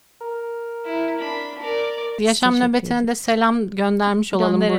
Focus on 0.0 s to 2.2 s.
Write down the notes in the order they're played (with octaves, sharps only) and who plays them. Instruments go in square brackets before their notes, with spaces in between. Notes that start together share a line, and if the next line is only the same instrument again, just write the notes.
[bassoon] A#4
[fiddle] E4
D4 B5
A#4 D5